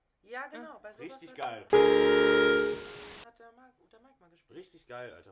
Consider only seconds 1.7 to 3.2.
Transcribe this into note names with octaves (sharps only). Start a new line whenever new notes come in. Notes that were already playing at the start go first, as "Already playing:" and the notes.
D2 G#4 A#4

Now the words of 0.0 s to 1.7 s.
Ja, genau. Bei sowas Richtig hat, geil.